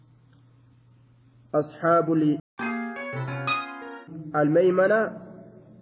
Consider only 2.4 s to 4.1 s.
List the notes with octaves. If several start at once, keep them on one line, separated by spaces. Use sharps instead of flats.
A#3 G4 G#4 F5
B3 C#5
C3 E4 A4
C3 B3 C#4 F4
C6 D#6
A#4